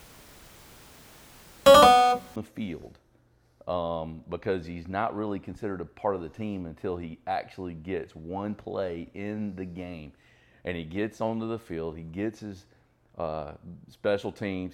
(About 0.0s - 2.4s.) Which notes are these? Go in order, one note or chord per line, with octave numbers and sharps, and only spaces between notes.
C#4
D4
B3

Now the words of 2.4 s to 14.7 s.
the field. Um, because he's not really considered a part of the team until he actually gets one play in the game. And he gets onto the field, he gets his uh, special teams,